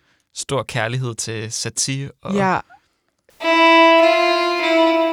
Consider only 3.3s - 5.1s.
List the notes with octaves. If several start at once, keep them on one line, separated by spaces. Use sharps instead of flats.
E4
F4
E4